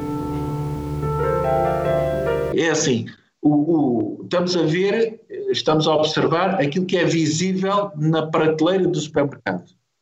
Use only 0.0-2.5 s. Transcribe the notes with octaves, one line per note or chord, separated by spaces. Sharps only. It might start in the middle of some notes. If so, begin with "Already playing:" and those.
Already playing: F1 D3 A4
D2
D2
D2
D2 A4
A#4
A4 C5
F3
E5 G5
F3
D5 F5
D5
D2 C5 E5
G3
A#4 D5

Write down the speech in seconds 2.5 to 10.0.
É assim, o, o, estamos a ver, estamos a observar aquilo que é visível na prateleira do supermercado.